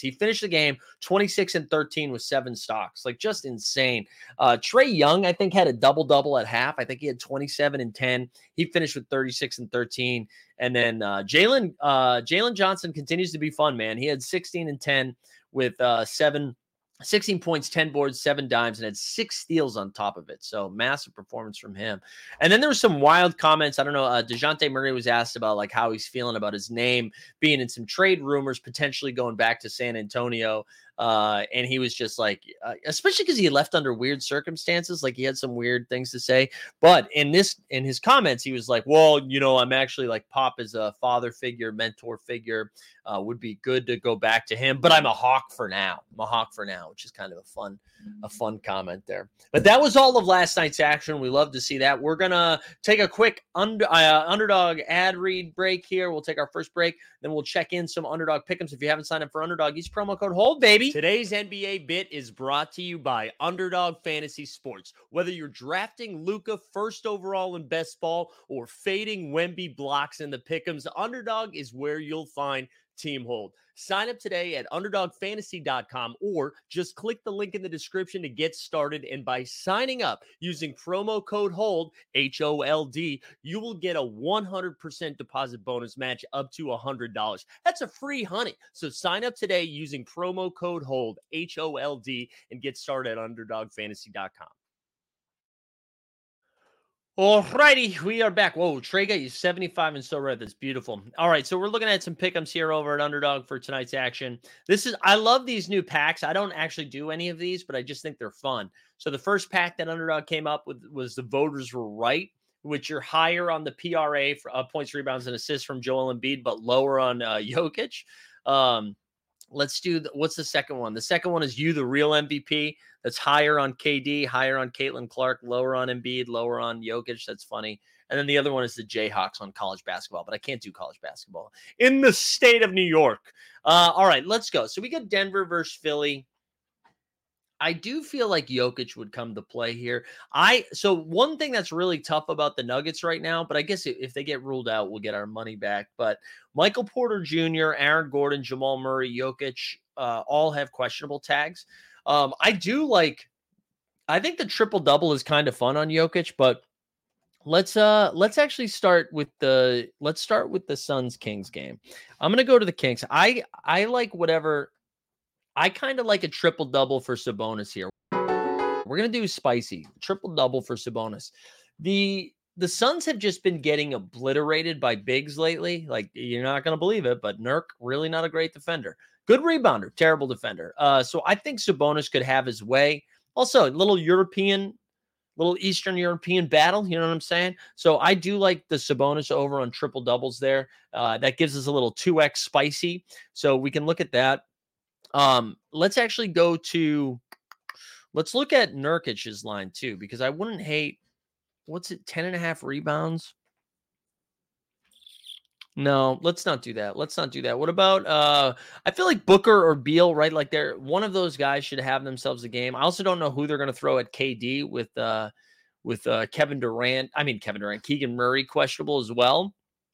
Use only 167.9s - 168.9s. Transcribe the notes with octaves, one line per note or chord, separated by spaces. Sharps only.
F#3 G#4 B4
F#4 A4
C#4 F#4
G#4 B4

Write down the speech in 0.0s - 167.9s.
He finished the game 26 and 13 with seven stocks. Like just insane. Uh, Trae Young, I think, had a double double at half. I think he had 27 and 10. He finished with 36 and 13. And then uh, Jalen uh, Jalen Johnson continues to be fun, man. He had 16 and 10 with uh, seven 16 points, 10 boards, seven dimes, and had six steals on top of it. So massive performance from him. And then there was some wild comments. I don't know. Uh, Dejounte Murray was asked about like how he's feeling about his name being in some trade rumors, potentially going back to San Antonio. Uh, and he was just like, uh, especially because he left under weird circumstances, like he had some weird things to say. But in this, in his comments, he was like, "Well, you know, I'm actually like Pop is a father figure, mentor figure. Uh, would be good to go back to him, but I'm a hawk for now. I'm a hawk for now, which is kind of a fun, a fun comment there. But that was all of last night's action. We love to see that. We're gonna take a quick under, uh, underdog ad read break here. We'll take our first break, then we'll check in some underdog pickums. If you haven't signed up for underdog, use promo code hold baby. Today's NBA bit is brought to you by Underdog Fantasy Sports. Whether you're drafting Luka first overall in best ball or fading Wemby blocks in the pickums, Underdog is where you'll find team hold. Sign up today at underdogfantasy.com or just click the link in the description to get started. And by signing up using promo code HOLD, H O L D, you will get a 100% deposit bonus match up to $100. That's a free honey. So sign up today using promo code HOLD, H O L D, and get started at underdogfantasy.com. Alrighty, we are back. Whoa, Trey got you 75 and so red. That's beautiful. All right, so we're looking at some pickums here over at Underdog for tonight's action. This is I love these new packs. I don't actually do any of these, but I just think they're fun. So the first pack that Underdog came up with was the voters were right, which you're higher on the PRA for uh, points, rebounds, and assists from Joel Embiid, but lower on uh, Jokic. Um, Let's do the, what's the second one? The second one is you, the real MVP. That's higher on KD, higher on Caitlin Clark, lower on Embiid, lower on Jokic. That's funny. And then the other one is the Jayhawks on college basketball, but I can't do college basketball in the state of New York. Uh, all right, let's go. So we got Denver versus Philly. I do feel like Jokic would come to play here. I so one thing that's really tough about the Nuggets right now, but I guess if they get ruled out, we'll get our money back. But Michael Porter Jr., Aaron Gordon, Jamal Murray, Jokic, uh, all have questionable tags. Um, I do like. I think the triple double is kind of fun on Jokic, but let's uh let's actually start with the let's start with the Suns Kings game. I'm gonna go to the Kings. I I like whatever I kind of like a triple double for Sabonis here.